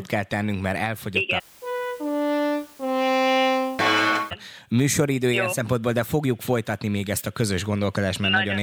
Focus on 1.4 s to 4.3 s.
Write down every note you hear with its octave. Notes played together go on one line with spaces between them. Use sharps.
B4
D4
C4
G#2 B2 F#4